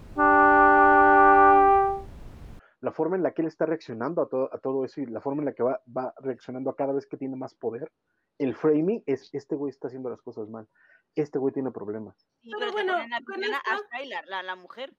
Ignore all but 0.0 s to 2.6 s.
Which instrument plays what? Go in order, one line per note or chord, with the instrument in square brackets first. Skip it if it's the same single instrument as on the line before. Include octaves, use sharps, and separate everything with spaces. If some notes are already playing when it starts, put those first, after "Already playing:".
[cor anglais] D4 [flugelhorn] G4